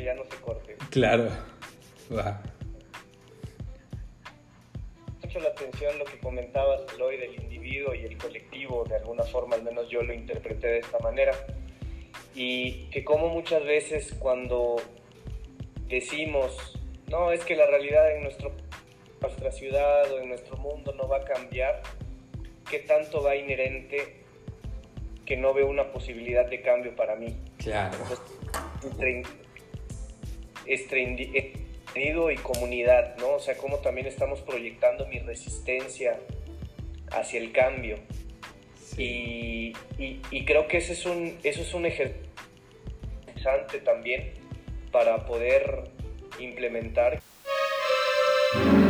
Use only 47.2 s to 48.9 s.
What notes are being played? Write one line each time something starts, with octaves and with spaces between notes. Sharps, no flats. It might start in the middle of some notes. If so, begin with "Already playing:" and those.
C#5 D#5
C5 D5 E6
F2 A2 C3 G3 C#4